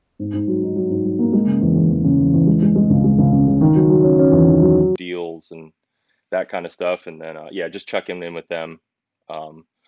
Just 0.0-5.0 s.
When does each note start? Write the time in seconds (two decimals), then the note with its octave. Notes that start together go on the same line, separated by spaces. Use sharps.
0.19 G#2
0.33 G#2
0.48 F#3
0.63 D#4
0.76 F#3
0.90 G#2
1.05 F#3
1.19 A#3
1.33 G#3
1.47 C#3
1.62 E2
1.76 E2
1.90 E2
2.04 C#3
2.18 E2
2.34 E2
2.47 G#3
2.62 G#3
2.75 G#3
2.90 C#2
3.04 G#3
3.19 C#2
3.32 C#3
3.47 C#3
3.61 D#3
3.75 F#3
3.90 F#3
4.03 C#4
4.19 C#4
4.32 E2
4.47 D#3
4.61 F#3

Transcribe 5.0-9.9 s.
deals and that kind of stuff. And then, uh, yeah, just checking in with them. Um,